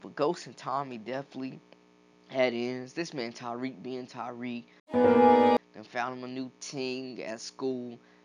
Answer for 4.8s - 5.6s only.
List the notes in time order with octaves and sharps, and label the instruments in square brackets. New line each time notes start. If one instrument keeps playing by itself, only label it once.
[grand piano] B3 [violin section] D#4 G#4 D5
[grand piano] A#3
B3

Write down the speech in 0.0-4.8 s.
But Ghost and Tommy definitely had ends. This man Tariq being Tariq,